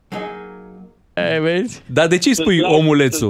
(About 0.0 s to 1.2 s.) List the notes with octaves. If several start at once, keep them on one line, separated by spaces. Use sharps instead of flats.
F#3 A#3 D#4 G#4